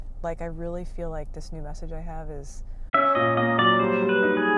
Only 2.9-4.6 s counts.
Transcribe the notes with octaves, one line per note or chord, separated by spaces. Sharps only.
C#4 E5
A#2 D#5
A#3 D#5
F#3 D5
G3 C5
G3
B4
D#4
G#4